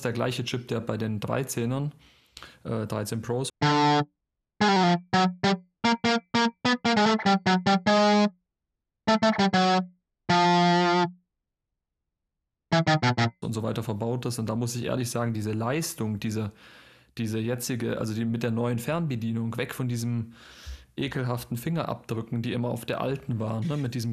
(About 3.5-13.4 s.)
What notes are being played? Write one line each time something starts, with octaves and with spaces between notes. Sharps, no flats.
D3
G#3
G3
F#3
F3
F#3
G3
A#3
A#3
A#3
B3
A#3
G#3
A3
G3
F#3
G3
G#3
A3
A3
G3
F#3
F3
E3
D#3
B2
A#2